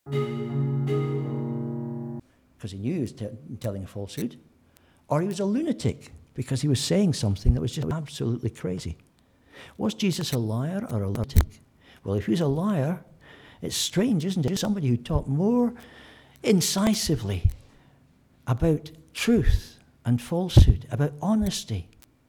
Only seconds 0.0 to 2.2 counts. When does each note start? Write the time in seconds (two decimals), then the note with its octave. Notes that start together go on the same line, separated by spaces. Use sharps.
0.06 C#3
0.12 A#2 G#4
0.49 C#3
0.87 D#3 G#4
1.25 A#2